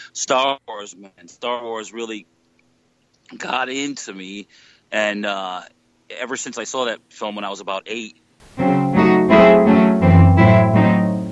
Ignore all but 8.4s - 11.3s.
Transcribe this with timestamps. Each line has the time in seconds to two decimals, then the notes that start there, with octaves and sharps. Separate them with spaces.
8.58 C#3 F#3 C4
8.93 F#3 A3 D#4 F#4
9.29 F#3 A3 C4 E4 G#4
9.65 F#3 A3 C#4
10.01 F#2 E3 C4
10.37 A2 F#3 C4 E4
10.73 A2 F#3 C4 D#4